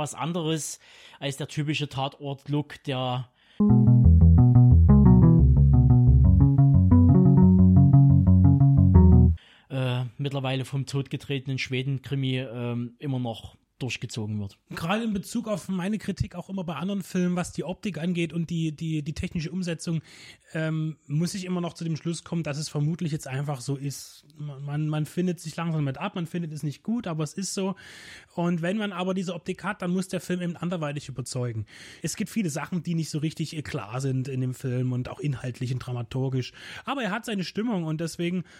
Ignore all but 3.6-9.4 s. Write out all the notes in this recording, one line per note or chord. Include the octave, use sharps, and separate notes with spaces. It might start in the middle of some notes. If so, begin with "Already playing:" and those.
Already playing: G#3
B2
B2
E2
E2
B2
B2
E2
C#2 G#3
B2 F#3
B2 E3
C#2
C#2
B2
B2
C#2
F#2
C#3
C#3
F#2
F#2 B3
C#3
F#3
C#3
F#2 F#3
F#2
C#3
C#3
F#2
F#2
C#3
C#3
F#2
E2 F#3
B2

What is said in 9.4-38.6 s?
äh, mittlerweile vom totgetretenen Schweden-Krimi ähm, immer noch durchgezogen wird. Gerade in Bezug auf meine Kritik auch immer bei anderen Filmen, was die Optik angeht und die, die, die technische Umsetzung, ähm, muss ich immer noch zu dem Schluss kommen, dass es vermutlich jetzt einfach so ist. Man, man findet sich langsam mit ab, man findet es nicht gut, aber es ist so. Und wenn man aber diese Optik hat, dann muss der Film eben anderweitig überzeugen. Es gibt viele Sachen, die nicht so richtig äh, klar sind in dem Film und auch inhaltlich und dramaturgisch. Aber er hat seine Stimmung und deswegen